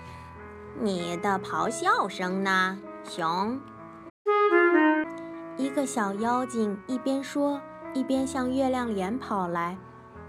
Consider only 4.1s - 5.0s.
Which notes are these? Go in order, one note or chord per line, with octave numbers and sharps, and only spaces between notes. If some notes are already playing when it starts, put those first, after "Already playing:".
G#4
F4
D#4